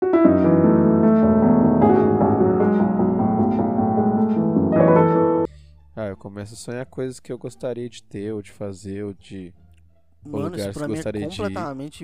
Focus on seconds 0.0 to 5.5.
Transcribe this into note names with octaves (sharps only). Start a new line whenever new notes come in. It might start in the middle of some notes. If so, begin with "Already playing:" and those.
F#4
E4
F#2 D#4
E3
A3
A3
A3
E1
E2
D#3
A1 G#4
F#4
G#4
G#2
A1
F#3
G#3
B1
B1
A2
B1
B1
A2
G#3
A3
E3
F#2
D#5
E3 C#5
B4
E3 A4
E3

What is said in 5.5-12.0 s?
Ah, eu começo a sonhar coisas que eu gostaria de ter, ou de fazer, ou de Mano, isso pra mim é gostaria de completamente